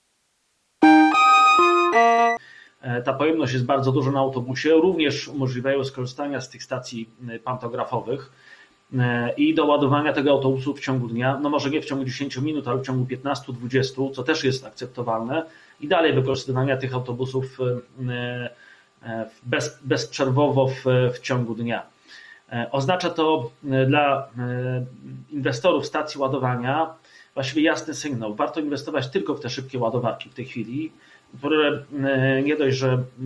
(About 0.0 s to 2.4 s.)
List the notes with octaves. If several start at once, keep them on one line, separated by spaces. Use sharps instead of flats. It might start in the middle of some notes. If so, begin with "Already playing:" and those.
D#4 G5
G5 D#6
F4
A#3 B6